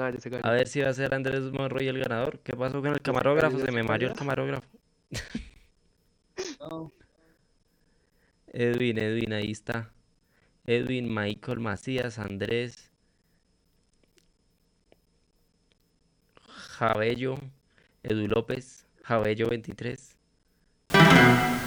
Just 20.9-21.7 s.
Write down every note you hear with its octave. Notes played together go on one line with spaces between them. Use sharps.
G3
E3
G#2
F2
B2